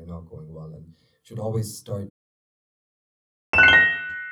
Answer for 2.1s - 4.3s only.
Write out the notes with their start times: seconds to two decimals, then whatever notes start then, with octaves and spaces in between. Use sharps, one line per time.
3.53 E7
3.58 F#6
3.63 C7
3.68 G7
3.73 A#6